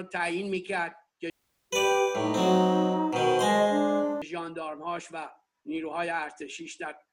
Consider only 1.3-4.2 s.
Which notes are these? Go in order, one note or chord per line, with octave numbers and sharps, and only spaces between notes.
G4 B4 D5
A2 D#4
F#3 C4
B2 D#3 C5
G#3 C5 D#5 C6
D4